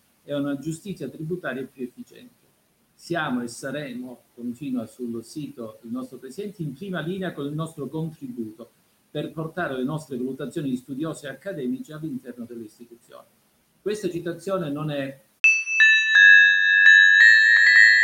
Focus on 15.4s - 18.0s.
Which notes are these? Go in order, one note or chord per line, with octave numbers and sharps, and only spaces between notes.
E7
A6
G#6
A6
A#6
A#6
B6
A#6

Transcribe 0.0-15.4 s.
e una giustizia tributaria più efficiente. Siamo e saremo, continua sul sito il nostro Presidente, in prima linea con il nostro contributo per portare le nostre valutazioni di studiosi e accademici all'interno delle istituzioni. Questa citazione non è